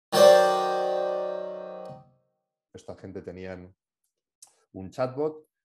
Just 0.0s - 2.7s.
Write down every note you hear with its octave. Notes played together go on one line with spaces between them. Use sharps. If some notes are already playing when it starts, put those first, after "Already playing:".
D#3 F#3 A4 C5 D5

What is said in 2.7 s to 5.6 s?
Esta gente tenían un chatbot